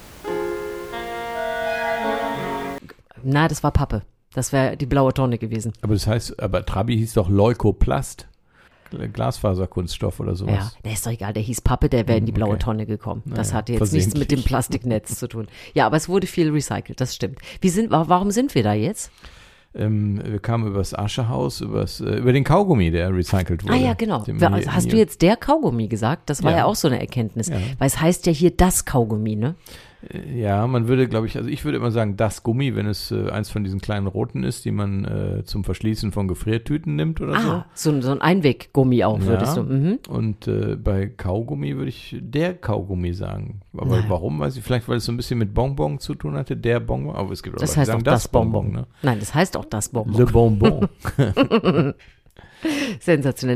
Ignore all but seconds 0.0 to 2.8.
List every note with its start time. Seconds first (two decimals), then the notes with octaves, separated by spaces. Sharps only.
0.24 F3 F4 G#4
0.93 A#3
1.33 E5 F#6
1.64 G#5
2.00 A3 C#4
2.34 C#3 F#3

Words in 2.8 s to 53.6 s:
Na, das war Pappe. Das wäre die blaue Tonne gewesen. Aber das heißt, aber Trabi hieß doch Leukoplast. Glasfaserkunststoff oder Ja, sowas. der ist doch egal, der hieß Pappe, der wäre in die blaue okay. Tonne gekommen. das Naja, hatte jetzt nichts mit dem. Plastiknetz zu tun. Ja, aber es wurde viel recycelt, das stimmt. Wie sind, wa- warum sind wir da jetzt? Ähm, wir kamen über das Aschehaus, übers, äh, über den Kaugummi, der recycelt wurde. Ah ja, genau. Hier- Hast du jetzt der Kaugummi gesagt? Das war ja, Ja. auch so eine Erkenntnis. Ja. Weil es heißt ja hier das Kaugummi, ne? Ja, man würde, glaube ich, also ich würde immer sagen, das Gummi, wenn es äh, eins von diesen kleinen roten ist, die man äh, zum Verschließen von Gefriertüten nimmt oder Ah, so, ein- so ein Einweggummi auch, Ja. würdest du. Mhm. so. Und äh, bei Kaugummi würde ich der Kaugummi sagen. Aber Naja. warum, weiß ich, vielleicht, weil es so ein bisschen mit Bonbon zu tun hatte, der Bonbon, aber es gibt auch Das heißt sagen auch das Bonbon. ne? Nein, das heißt auch das Bonbon. Le Bonbon. Sensationell.